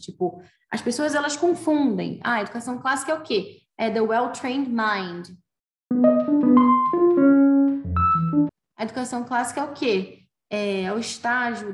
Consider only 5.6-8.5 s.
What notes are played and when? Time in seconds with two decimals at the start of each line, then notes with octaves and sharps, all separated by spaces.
5.91 B3
6.04 D#5
6.28 D4
6.43 B3
6.57 C6
6.93 F4
7.17 C#4
7.85 F2
7.96 E6
8.15 E3
8.33 D4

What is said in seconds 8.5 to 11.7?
A educação clássica é o quê? É o estágio